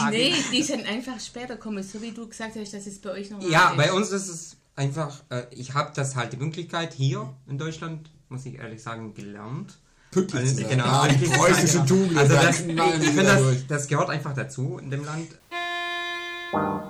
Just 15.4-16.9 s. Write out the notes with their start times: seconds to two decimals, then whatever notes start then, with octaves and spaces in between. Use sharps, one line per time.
15.52 F4
16.53 D2 G2 D#3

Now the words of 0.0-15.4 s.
Nee, die sind einfach später gekommen, so wie du gesagt hast, dass es bei euch noch Ja, ist. bei uns ist es einfach, äh, ich habe das halt die Pünktlichkeit hier in Deutschland, muss ich ehrlich sagen, gelernt. Pünktlich also. Genau, ja, pünktlich preußische Tugend. Also das, ich, ich finde, das, das gehört einfach dazu in dem Land.